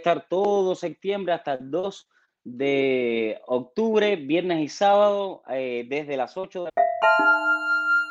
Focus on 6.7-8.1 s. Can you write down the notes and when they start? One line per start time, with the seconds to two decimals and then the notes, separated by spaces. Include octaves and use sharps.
6.77 E5 F5
7.02 E5 A5 C6 F6
7.19 D#4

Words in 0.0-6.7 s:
estar todo septiembre hasta el 2 de octubre, viernes y sábado, eh, desde las 8 de